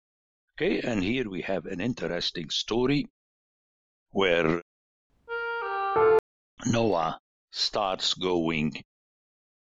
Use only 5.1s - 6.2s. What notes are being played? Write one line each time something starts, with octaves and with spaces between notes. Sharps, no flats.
A#4
G4
F4 A4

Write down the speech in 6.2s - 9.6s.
Noah starts going